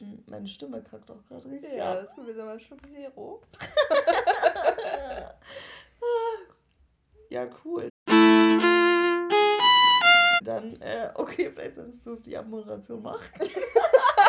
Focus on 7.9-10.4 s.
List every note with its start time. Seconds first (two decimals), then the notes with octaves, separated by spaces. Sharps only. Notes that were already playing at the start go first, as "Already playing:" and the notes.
8.08 A3 E4
8.61 F4
9.30 G#4
9.62 B5
10.04 F5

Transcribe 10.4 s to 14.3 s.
Dann, äh, okay, vielleicht solltest du die Abmoderation machen.